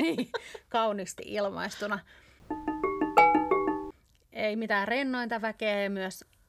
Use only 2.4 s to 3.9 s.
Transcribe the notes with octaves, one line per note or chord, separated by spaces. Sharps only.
D#4
D#4
G4
D#4
B4 G#5
D#4
G4
D#4